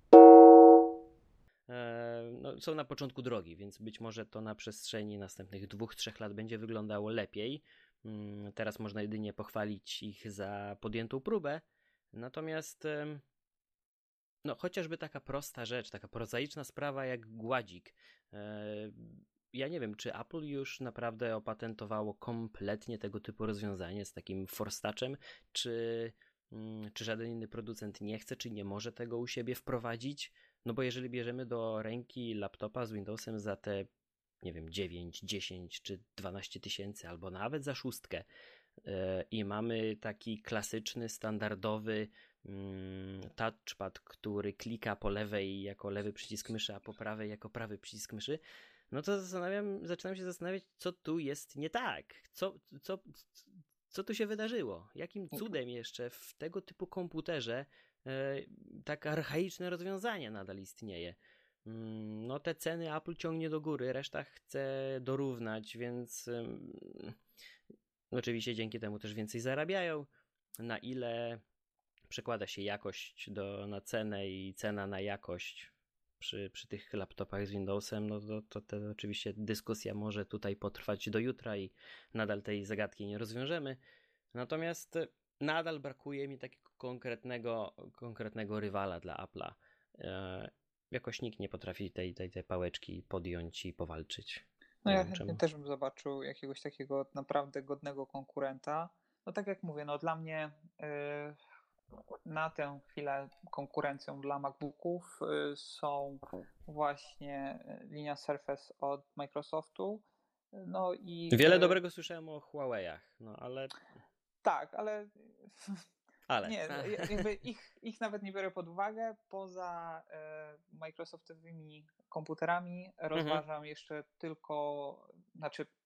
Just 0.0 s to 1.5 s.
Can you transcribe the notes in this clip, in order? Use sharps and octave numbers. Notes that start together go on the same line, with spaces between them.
E4 A#4 C#5 F#5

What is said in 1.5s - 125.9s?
E, No, są na początku drogi, więc być może to na przestrzeni następnych dwóch, trzech lat będzie wyglądało lepiej. Mm, Teraz można jedynie pochwalić ich za podjętą próbę. Natomiast no, chociażby taka prosta rzecz, taka prozaiczna sprawa jak gładzik. E, Ja nie wiem, czy Apple już naprawdę opatentowało kompletnie tego typu rozwiązanie z takim forstaczem, czy, mm, czy żaden inny producent nie chce, czy nie może tego u siebie wprowadzić. No bo jeżeli bierzemy do ręki laptopa z Windowsem za te, nie wiem, 9, 10 czy 12 tysięcy, albo nawet za szóstkę, e, i mamy taki klasyczny, standardowy mm, touchpad, który klika po lewej jako lewy przycisk myszy, a po prawej jako prawy przycisk myszy, no to zastanawiam, zaczynam się zastanawiać, co tu jest nie tak. Co, co, co tu się wydarzyło? Jakim cudem jeszcze w tego typu komputerze tak archaiczne rozwiązanie nadal istnieje? Mm, No, te ceny Apple ciągnie do góry, reszta chce dorównać, więc oczywiście dzięki temu też więcej zarabiają. Na ile przekłada się jakość do, na cenę i cena na jakość przy, przy tych laptopach z Windowsem, no to, to, to oczywiście dyskusja może tutaj potrwać do jutra i nadal tej zagadki nie rozwiążemy. Natomiast e, nadal brakuje mi takiego konkretnego, konkretnego rywala dla Apple'a. E, jakoś nikt nie potrafi tej, tej, tej pałeczki podjąć i powalczyć. No Nie ja chętnie też bym zobaczył jakiegoś takiego naprawdę godnego konkurenta. No tak jak mówię, no dla mnie y, na tę chwilę konkurencją dla MacBooków y, są właśnie linia Surface od Microsoftu. No i Wiele dobrego słyszałem o Huawei'ach, no ale. Tak, ale ale. nie, no, jakby ich, ich nawet nie biorę pod uwagę. Poza e, Microsoftowymi komputerami rozważam jeszcze tylko, znaczy